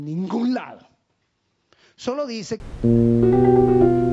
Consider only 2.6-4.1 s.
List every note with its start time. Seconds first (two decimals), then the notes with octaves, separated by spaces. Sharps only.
2.83 A#2
3.23 F#4
3.32 B2 G4
3.44 G4
3.56 G4
3.68 F#4
3.81 F4